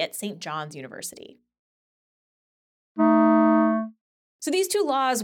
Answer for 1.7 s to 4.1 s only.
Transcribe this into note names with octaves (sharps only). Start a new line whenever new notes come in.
A3 D#4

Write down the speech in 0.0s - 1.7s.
at St. John's University.